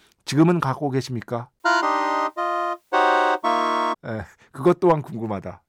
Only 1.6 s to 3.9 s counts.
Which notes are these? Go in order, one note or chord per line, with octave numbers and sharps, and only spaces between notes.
E4 F4 F5 A#5 F6 F#6
D4 D#4 G4 D#5 C6
F4 D#5
D#4 F#4 G4 C5 C#5 F#5
A#3 D#4 F4 E5 C#6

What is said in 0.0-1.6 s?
지금은 갖고 계십니까?